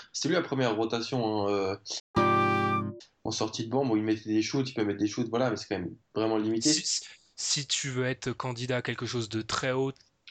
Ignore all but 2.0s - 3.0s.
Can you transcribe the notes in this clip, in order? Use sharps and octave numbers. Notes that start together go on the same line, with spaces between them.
G#2 C3 F3 F4 G4 D5 D6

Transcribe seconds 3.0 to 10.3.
en sortie de banc. Bon, il mettait des shoots, il peut mettre des shoots, voilà, mais c'est quand même vraiment limité. Si, si tu veux être candidat à quelque chose de très haut,